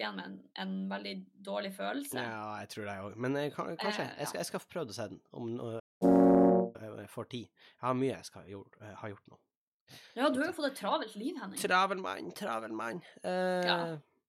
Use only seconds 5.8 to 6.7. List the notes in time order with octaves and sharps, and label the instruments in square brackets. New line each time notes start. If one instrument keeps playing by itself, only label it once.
[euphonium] A#2 [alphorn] F#3 [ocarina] C#4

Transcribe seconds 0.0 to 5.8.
igjen med en, en veldig dårlig følelse. Ja, jeg tror det jeg òg. Men kanskje. Jeg skal, jeg skal prøve å se den om